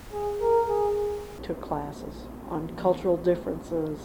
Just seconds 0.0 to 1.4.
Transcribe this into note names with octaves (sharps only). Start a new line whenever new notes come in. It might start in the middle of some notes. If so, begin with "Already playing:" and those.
G#4
A#4
G#4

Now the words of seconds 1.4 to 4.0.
took classes on cultural differences